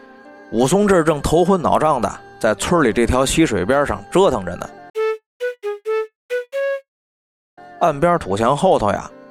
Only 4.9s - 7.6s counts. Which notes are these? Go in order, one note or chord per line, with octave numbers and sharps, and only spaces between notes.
A4
B4
G#4
A4
B4
C#5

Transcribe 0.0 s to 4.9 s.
武松这正头昏脑胀的在村里这条溪水边上折腾着呢。